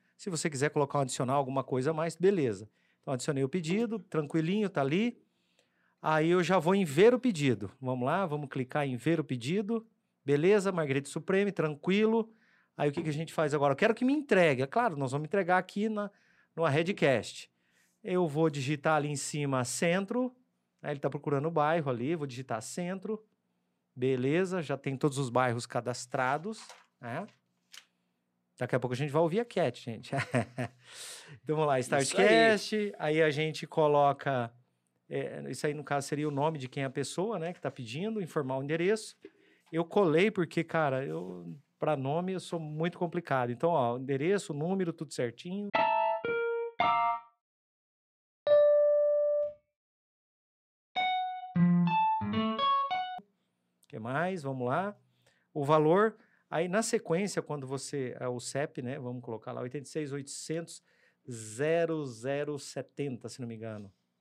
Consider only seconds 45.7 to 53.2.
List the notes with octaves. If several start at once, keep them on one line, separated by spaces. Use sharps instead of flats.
E5 A5 A#5 E6
A#4
F5 A#5 D6 E6
D5
F#5
F3
A5
G#2
A3
C#5
F#5